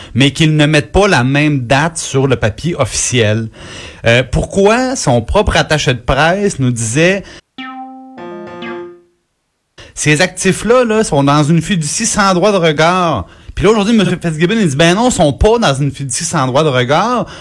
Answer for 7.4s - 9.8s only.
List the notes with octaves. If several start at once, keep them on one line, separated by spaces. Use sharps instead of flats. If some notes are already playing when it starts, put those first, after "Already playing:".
C4
F3 A#3
G#3
F3 A#3
F3 A#3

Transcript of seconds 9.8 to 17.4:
ces actifs-là là, sont dans une fiducie sans droit de regard? Puis là, aujourd'hui, M. Fitzgibbon, il dit, ben non, ils sont pas dans une fiducie sans droit de regard